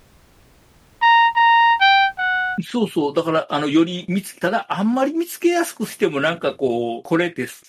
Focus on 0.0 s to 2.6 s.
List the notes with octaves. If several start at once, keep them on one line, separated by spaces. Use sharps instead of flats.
A#5
A#5
G5
F#5